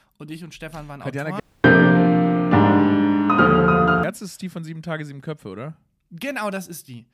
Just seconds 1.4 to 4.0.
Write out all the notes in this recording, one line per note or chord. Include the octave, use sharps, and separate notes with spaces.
C3 F3 A#3 D4 G6
G#2 G3 D4
D#6
D#2 D3 F3 F6
D#6
F6